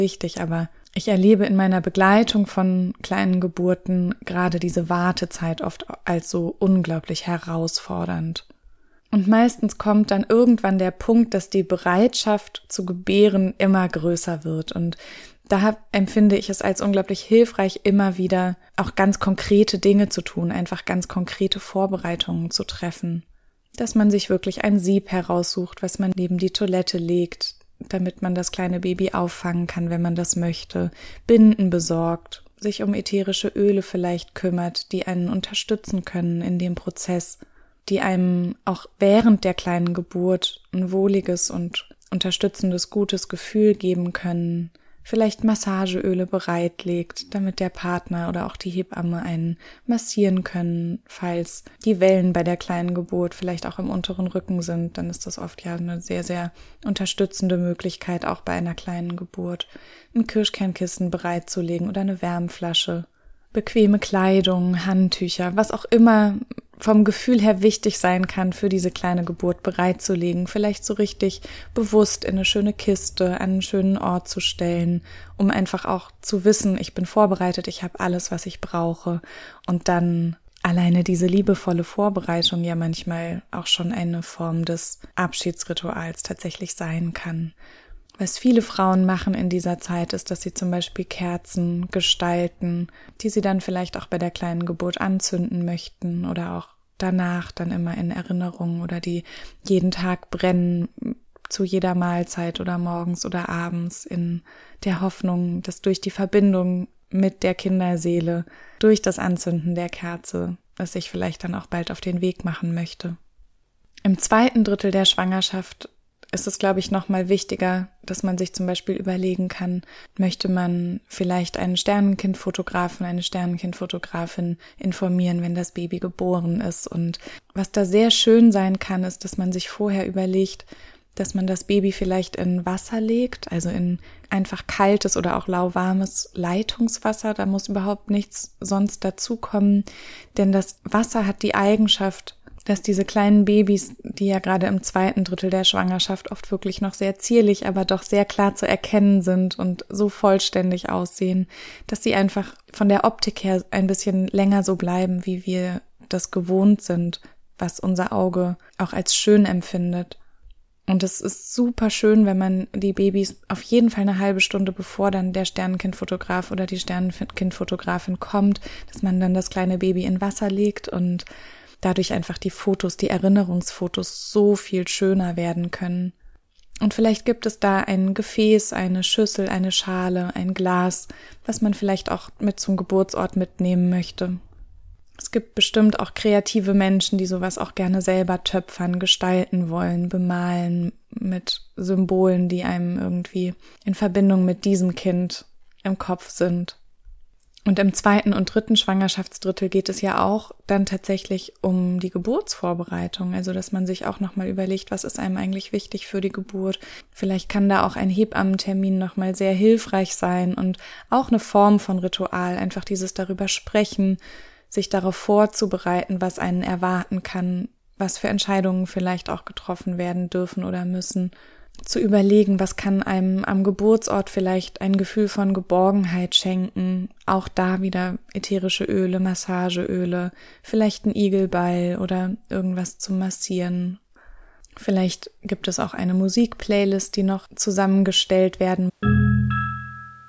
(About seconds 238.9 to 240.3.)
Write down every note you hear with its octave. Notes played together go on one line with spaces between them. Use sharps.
E2 B2 G#3 E6 G#6
E6 G#6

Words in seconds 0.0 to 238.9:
wichtig, aber ich erlebe in meiner Begleitung von kleinen Geburten gerade diese Wartezeit oft als so unglaublich herausfordernd. Und meistens kommt dann irgendwann der Punkt, dass die Bereitschaft zu gebären immer größer wird. Und da empfinde ich es als unglaublich hilfreich, immer wieder auch ganz konkrete Dinge zu tun, einfach ganz konkrete Vorbereitungen zu treffen. Dass man sich wirklich ein Sieb heraussucht, was man neben die Toilette legt, damit man das kleine Baby auffangen kann, wenn man das möchte, Binden besorgt, sich um ätherische Öle vielleicht kümmert, die einen unterstützen können in dem Prozess, die einem auch während der kleinen Geburt ein wohliges und unterstützendes, gutes Gefühl geben können, vielleicht Massageöle bereitlegt, damit der Partner oder auch die Hebamme einen massieren können, falls die Wellen bei der kleinen Geburt vielleicht auch im unteren Rücken sind, dann ist das oft ja eine sehr, sehr unterstützende Möglichkeit, auch bei einer kleinen Geburt, ein Kirschkernkissen bereitzulegen oder eine Wärmflasche bequeme Kleidung, Handtücher, was auch immer vom Gefühl her wichtig sein kann, für diese kleine Geburt bereitzulegen, vielleicht so richtig bewusst in eine schöne Kiste, an einen schönen Ort zu stellen, um einfach auch zu wissen, ich bin vorbereitet, ich habe alles, was ich brauche und dann alleine diese liebevolle Vorbereitung ja manchmal auch schon eine Form des Abschiedsrituals tatsächlich sein kann. Was viele Frauen machen in dieser Zeit ist, dass sie zum Beispiel Kerzen gestalten, die sie dann vielleicht auch bei der kleinen Geburt anzünden möchten oder auch danach dann immer in Erinnerung oder die jeden Tag brennen zu jeder Mahlzeit oder morgens oder abends in der Hoffnung, dass durch die Verbindung mit der Kinderseele, durch das Anzünden der Kerze, es sich vielleicht dann auch bald auf den Weg machen möchte. Im zweiten Drittel der Schwangerschaft ist es, glaube ich, nochmal wichtiger, dass man sich zum Beispiel überlegen kann, möchte man vielleicht einen Sternenkindfotografen, eine Sternenkindfotografin informieren, wenn das Baby geboren ist. Und was da sehr schön sein kann, ist, dass man sich vorher überlegt, dass man das Baby vielleicht in Wasser legt, also in einfach kaltes oder auch lauwarmes Leitungswasser. Da muss überhaupt nichts sonst dazukommen, denn das Wasser hat die Eigenschaft, dass diese kleinen Babys, die ja gerade im zweiten Drittel der Schwangerschaft oft wirklich noch sehr zierlich, aber doch sehr klar zu erkennen sind und so vollständig aussehen, dass sie einfach von der Optik her ein bisschen länger so bleiben, wie wir das gewohnt sind, was unser Auge auch als schön empfindet. Und es ist super schön, wenn man die Babys auf jeden Fall eine halbe Stunde bevor dann der Sternenkindfotograf oder die Sternenkindfotografin kommt, dass man dann das kleine Baby in Wasser legt und dadurch einfach die Fotos, die Erinnerungsfotos so viel schöner werden können. Und vielleicht gibt es da ein Gefäß, eine Schüssel, eine Schale, ein Glas, was man vielleicht auch mit zum Geburtsort mitnehmen möchte. Es gibt bestimmt auch kreative Menschen, die sowas auch gerne selber töpfern, gestalten wollen, bemalen mit Symbolen, die einem irgendwie in Verbindung mit diesem Kind im Kopf sind. Und im zweiten und dritten Schwangerschaftsdrittel geht es ja auch dann tatsächlich um die Geburtsvorbereitung, also dass man sich auch nochmal überlegt, was ist einem eigentlich wichtig für die Geburt. Vielleicht kann da auch ein Hebammentermin nochmal sehr hilfreich sein und auch eine Form von Ritual, einfach dieses darüber sprechen, sich darauf vorzubereiten, was einen erwarten kann, was für Entscheidungen vielleicht auch getroffen werden dürfen oder müssen zu überlegen, was kann einem am Geburtsort vielleicht ein Gefühl von Geborgenheit schenken. Auch da wieder ätherische Öle, Massageöle, vielleicht ein Igelball oder irgendwas zum Massieren. Vielleicht gibt es auch eine Musikplaylist, die noch zusammengestellt werden